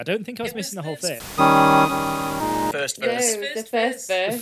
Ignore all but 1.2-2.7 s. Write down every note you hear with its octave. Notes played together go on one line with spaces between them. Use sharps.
D#3 G3 C#4 D#6
D#3 G3 C#4
A#2 G#3 D#4